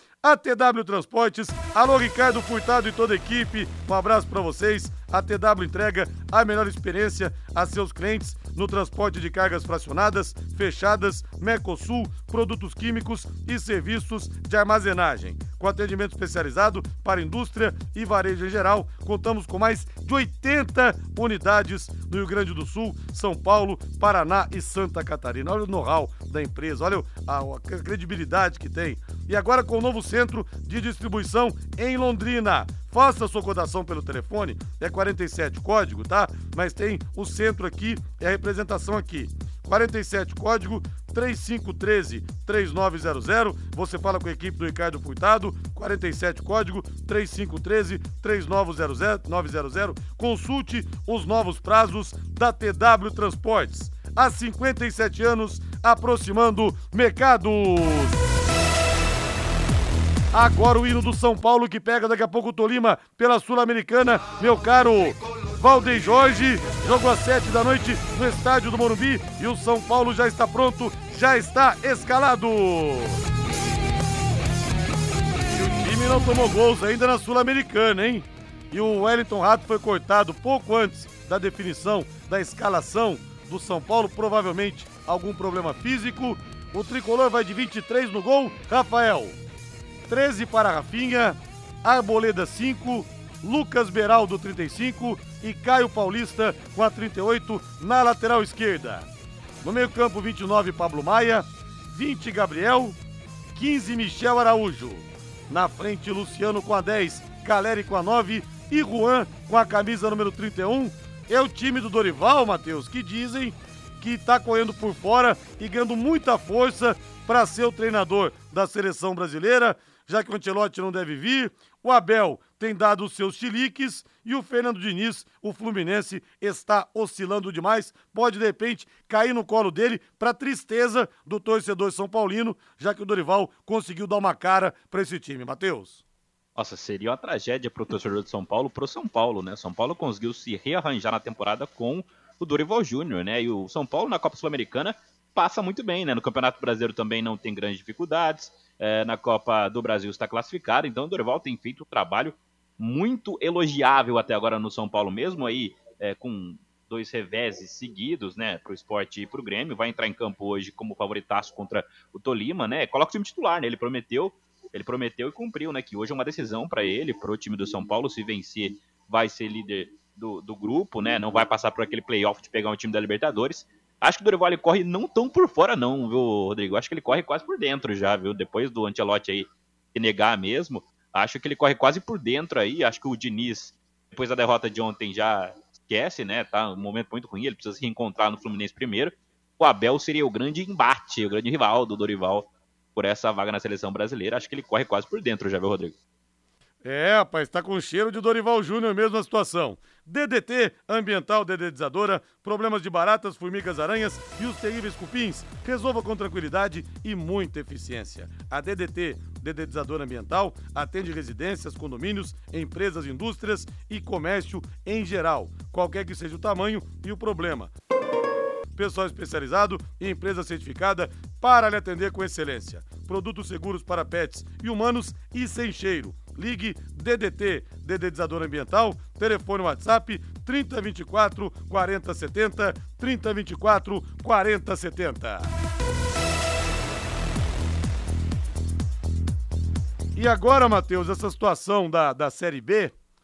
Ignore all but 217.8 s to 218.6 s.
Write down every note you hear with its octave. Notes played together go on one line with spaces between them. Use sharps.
C5
D5
A#4
C#5